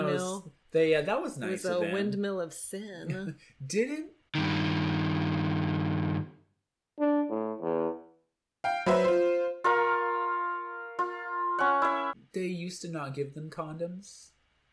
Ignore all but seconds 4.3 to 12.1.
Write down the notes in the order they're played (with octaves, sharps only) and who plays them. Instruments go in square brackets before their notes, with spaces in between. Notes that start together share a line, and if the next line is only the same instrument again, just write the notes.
[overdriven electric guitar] G2 D#3
[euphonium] D4
A2
E2
[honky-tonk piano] F5 G5
F#3 B4 C5 E5
F4 C5
[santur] F4 A#4 F5 C#6
F4
C#4 F#5
E4 E5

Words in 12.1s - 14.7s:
they used to not give them condoms?